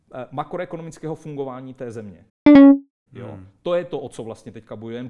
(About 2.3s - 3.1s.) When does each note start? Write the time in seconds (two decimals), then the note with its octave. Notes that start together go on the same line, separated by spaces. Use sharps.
2.46 D4
2.55 C#4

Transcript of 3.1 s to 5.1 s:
Jo? Hmm. To je to, o co vlastně teďka bojujeme.